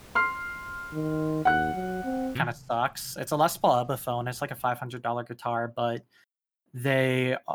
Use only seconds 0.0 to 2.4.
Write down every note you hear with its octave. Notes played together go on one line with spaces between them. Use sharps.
C6 F6 C7
D#3
D#2 F#5 F#6
F#3
C4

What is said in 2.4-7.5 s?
kind of sucks. It's a Les Paul Epiphone. It's like a five hundred dollar guitar, but they